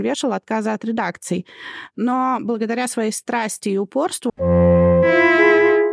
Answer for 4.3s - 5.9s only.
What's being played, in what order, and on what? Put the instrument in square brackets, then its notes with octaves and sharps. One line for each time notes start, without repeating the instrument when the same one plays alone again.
[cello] F2 [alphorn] C5
[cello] E4 F4
[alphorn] G#4